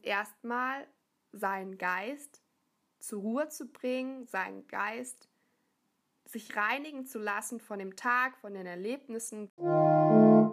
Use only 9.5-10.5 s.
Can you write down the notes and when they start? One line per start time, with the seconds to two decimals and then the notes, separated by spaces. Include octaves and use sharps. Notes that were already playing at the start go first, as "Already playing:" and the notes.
9.61 D#3 F4
10.10 A3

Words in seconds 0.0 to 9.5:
erstmal seinen Geist zur Ruhe zu bringen, seinen Geist sich reinigen zu lassen von dem Tag, von den Erlebnissen,